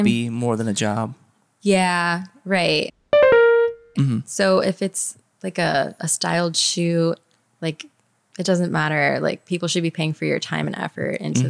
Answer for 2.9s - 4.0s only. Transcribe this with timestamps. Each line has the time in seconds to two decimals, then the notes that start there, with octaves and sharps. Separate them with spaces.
3.13 D5
3.23 C5
3.32 A#4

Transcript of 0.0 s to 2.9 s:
hobby more than a job. Yeah, right.